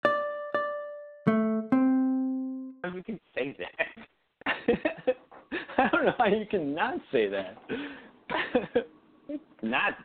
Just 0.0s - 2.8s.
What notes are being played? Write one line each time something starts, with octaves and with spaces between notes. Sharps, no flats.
D5
D5
A3
C4